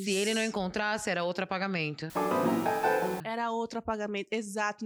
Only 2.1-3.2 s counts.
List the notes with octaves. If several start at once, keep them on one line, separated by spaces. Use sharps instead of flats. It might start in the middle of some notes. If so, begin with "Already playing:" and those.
F#3 D4 A4 G#5 D6
A1 B3 C5 B5 D#6
A#2 F#3 E4 A#5
A4 D#5 G5 G#5
A4 B4 C5 F#5 G5 A5
F#3